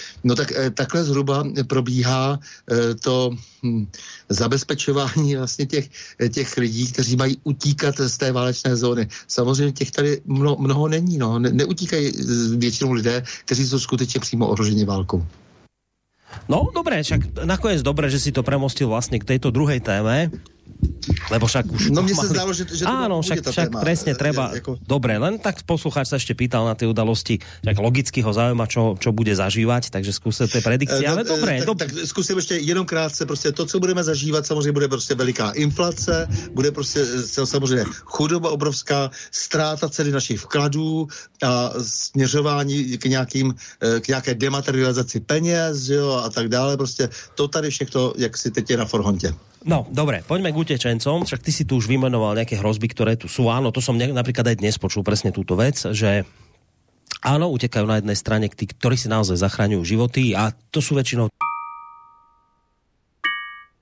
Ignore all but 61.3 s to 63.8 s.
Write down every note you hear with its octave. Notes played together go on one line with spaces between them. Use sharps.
A#5 D6 D#6 D7
D6 G#6 A#6 C#7 F#7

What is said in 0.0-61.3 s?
No tak eh, takhle zhruba probíhá eh, to hm, zabezpečování vlastně těch, těch lidí, kteří mají utíkat z té válečné zóny. Samozřejmě těch tady mno, mnoho není, no. Ne, neutíkají většinou lidé, kteří jsou skutečně přímo ohroženi válkou. No, dobré, však nakoniec dobré, že si to premostil vlastne k tejto druhej téme. Lebo však už... No mne sa zdalo, že, že Áno, však, však téma, presne treba... Jako... Dobre, len tak poslucháč sa ešte pýtal na tie udalosti, však logicky ho zaujíma, čo, čo bude zažívať, takže skúste tie predikcie, no, ale dobré. Tak, dob... tak zkusím ještě jenom krátce, prostě to, co budeme zažívat, samozřejmě bude prostě veliká inflace, bude prostě samozřejmě chudoba obrovská, ztráta ceny našich vkladů a směřování k, nějakým, k nějaké dematerializaci peněz, jo, a tak dále, prostě to tady všechno, jak si teď je na forhontě. No, dobre, poďme k utečencom. Však ty si tu už vymenoval nejaké hrozby, ktoré tu sú. Áno, to som napríklad aj dnes počul presne túto vec, že Áno, utekajú na jednej strane tí, ktorí si naozaj zachraňujú životy a to sú väčšinou